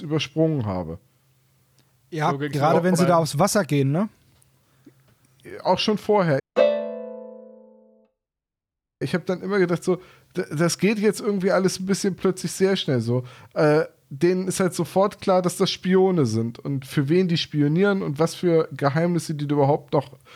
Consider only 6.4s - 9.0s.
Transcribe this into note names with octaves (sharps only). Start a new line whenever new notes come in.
A3 B4 C5 D5 E5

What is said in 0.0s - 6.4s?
übersprungen habe. Ja, so gerade wenn sie da aufs Wasser gehen, ne? Auch schon vorher.